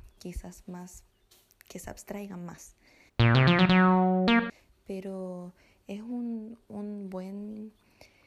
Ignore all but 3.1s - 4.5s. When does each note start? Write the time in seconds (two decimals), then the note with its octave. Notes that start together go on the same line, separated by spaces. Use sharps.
3.20 A#2
3.35 C3
3.47 F3
3.59 F#3
3.69 F#3
4.28 A#3